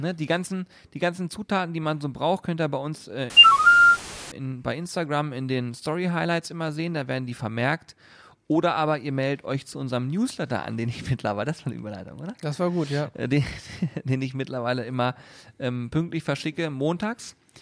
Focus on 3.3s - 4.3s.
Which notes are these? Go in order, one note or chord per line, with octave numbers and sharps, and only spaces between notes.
F7
E6
C#6
D#6
F6